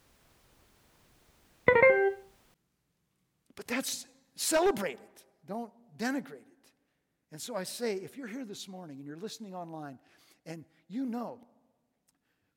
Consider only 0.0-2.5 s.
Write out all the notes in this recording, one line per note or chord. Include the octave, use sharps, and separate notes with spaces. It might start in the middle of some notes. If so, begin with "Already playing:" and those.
B4
A#4
C5
G4